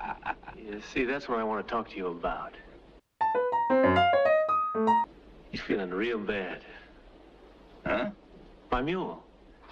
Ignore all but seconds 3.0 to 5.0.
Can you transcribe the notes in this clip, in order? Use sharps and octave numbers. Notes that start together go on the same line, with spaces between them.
A5
B4
A#5
C4
F#2
F5
C#5
D#5
D#6
A3
A#5